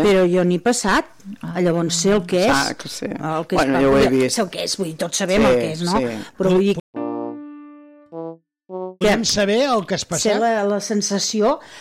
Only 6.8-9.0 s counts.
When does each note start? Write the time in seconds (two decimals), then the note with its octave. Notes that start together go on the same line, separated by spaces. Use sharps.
6.95 A#2 D4
8.13 E3
8.70 F#3